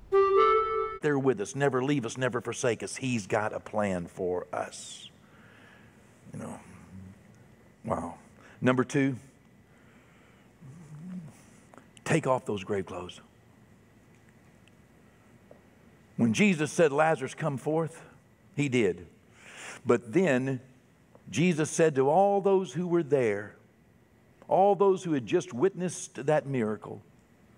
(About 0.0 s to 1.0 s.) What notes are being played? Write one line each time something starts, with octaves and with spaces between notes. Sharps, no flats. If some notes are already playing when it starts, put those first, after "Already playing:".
G4
A4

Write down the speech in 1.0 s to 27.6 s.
there with us, never leave us, never forsake us. He's got a plan for us. You know, wow. Number two, take off those grave clothes. When Jesus said, Lazarus, come forth, He did. But then Jesus said to all those who were there, all those who had just witnessed that miracle,